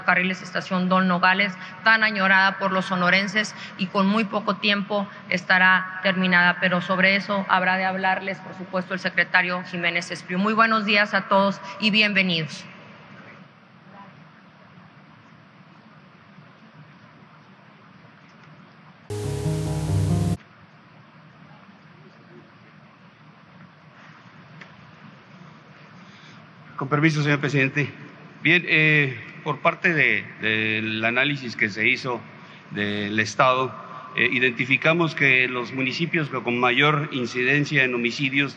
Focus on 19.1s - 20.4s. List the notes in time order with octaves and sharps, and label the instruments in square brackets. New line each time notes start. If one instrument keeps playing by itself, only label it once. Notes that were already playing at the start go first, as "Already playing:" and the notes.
Already playing: [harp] G#2 A#3 G#4 A#4
C#2
D#3
C#2
G2
F3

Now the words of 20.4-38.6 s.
Con permiso, señor presidente. Bien, eh, por parte del análisis que se hizo del Estado, eh, identificamos que los municipios con mayor incidencia en homicidios